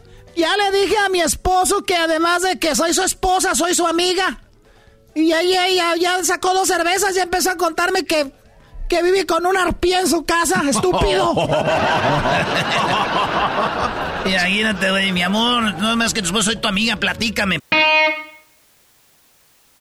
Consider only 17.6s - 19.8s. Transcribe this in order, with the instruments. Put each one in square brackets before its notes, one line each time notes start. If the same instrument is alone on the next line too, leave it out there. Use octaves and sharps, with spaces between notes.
[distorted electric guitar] D#4